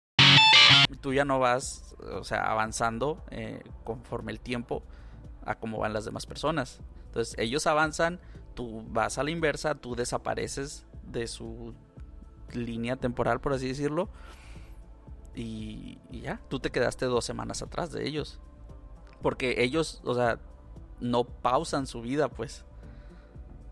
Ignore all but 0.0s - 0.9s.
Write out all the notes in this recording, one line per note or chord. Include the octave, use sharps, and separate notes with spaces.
C#3 F#3
A5
C5 D5
C#3 F5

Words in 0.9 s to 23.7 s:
tú ya no vas, o sea, avanzando eh, conforme el tiempo a cómo van las demás personas. Entonces ellos avanzan, tú vas a la inversa, tú desapareces de su línea temporal, por así decirlo. Y, ya, tú te quedaste dos semanas atrás de ellos. Porque ellos, o sea, no pausan su vida, pues.